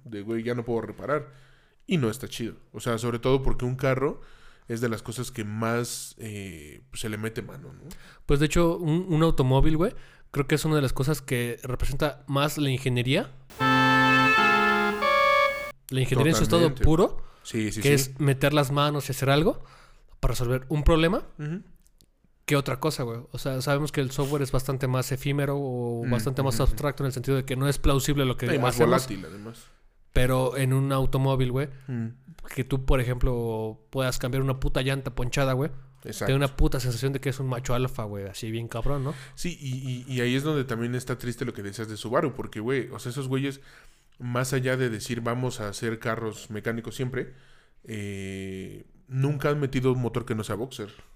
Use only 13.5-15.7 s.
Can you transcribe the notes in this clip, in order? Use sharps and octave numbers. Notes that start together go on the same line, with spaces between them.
C3 A4
G#3 F4
C#5 D5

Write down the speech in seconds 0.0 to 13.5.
De, güey, ya no puedo reparar. Y no está chido. O sea, sobre todo porque un carro es de las cosas que más eh, pues, se le mete mano, ¿no? Pues de hecho, un, un automóvil, güey, creo que es una de las cosas que representa más la ingeniería.